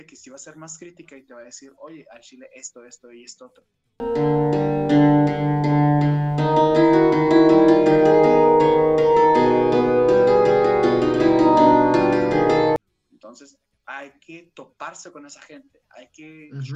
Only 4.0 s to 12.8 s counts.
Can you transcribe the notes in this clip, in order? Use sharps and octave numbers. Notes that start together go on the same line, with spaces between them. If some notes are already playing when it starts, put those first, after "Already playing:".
Already playing: A#3 C4
D3
G3
D3 D4
D3
D3
D3
D#3 D#4
D#4
D#3 E4
F#4
D#3 F#4
E4
G3 E4
F4
D#3 G4
G#4
B3 A#4
D#3 C#5
D#3 A#4
A4
B2 G#4
B3
G3 G4
G#4
G3 G#4
F#4
B2 F4
D#4
D#4
G3 E4
D#4
B2 D4
G3 F4
G4
D#3 G#4
A4